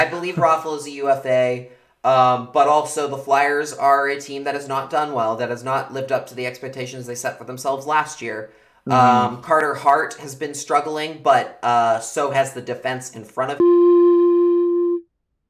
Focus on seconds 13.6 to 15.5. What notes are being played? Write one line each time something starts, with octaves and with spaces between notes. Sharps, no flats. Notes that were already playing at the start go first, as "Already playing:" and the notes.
Already playing: F4